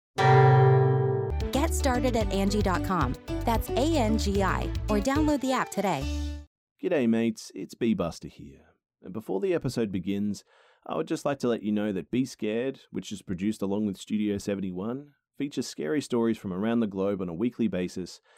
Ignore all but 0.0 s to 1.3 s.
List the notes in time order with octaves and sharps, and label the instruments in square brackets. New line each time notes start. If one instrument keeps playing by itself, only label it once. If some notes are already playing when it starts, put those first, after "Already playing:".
[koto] A2 G3 A#3 [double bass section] C3